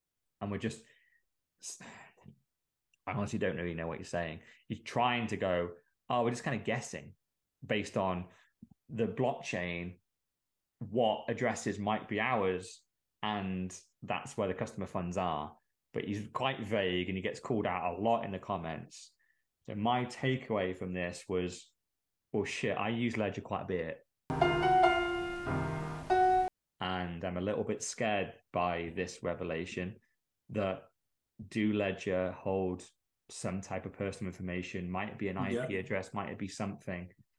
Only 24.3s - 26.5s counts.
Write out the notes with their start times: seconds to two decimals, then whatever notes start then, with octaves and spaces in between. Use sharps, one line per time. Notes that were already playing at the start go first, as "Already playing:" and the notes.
Already playing: C#2 C3 D#3
24.41 F4 F5
24.62 F#4 F#5
24.83 F4 F5
25.46 C2 C3 D#3
26.10 F#4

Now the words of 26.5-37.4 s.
and I'm a little bit scared by this revelation that do Ledger hold some type of personal information? Might it be an IP yeah. address? Might it be something?